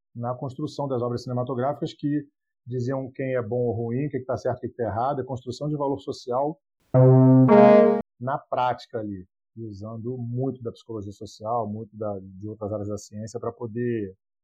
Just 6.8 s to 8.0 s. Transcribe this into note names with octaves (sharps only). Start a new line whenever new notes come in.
C3
G#3 A#3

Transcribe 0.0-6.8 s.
na construção das obras cinematográficas que diziam quem é bom ou ruim, o que está certo, o que está errado, a construção de valor social